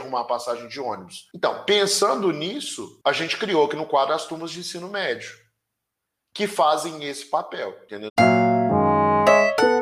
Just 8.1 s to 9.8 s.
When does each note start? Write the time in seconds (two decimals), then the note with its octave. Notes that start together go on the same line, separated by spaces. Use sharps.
8.18 A#2 F#3 E5 F5
8.69 F#2 D#3 G#3
9.27 C#5 D#5 E5
9.58 B3 A4 F#5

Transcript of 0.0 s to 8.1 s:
arrumar a passagem de ônibus. Então, pensando nisso, a gente criou aqui no quadro as turmas de ensino médio, que fazem esse papel, entendeu?